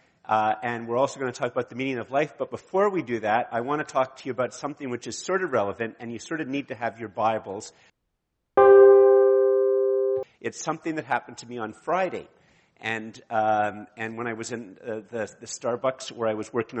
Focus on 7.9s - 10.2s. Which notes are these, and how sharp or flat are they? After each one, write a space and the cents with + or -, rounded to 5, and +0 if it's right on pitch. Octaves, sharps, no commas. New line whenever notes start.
G4 +20 C5 -5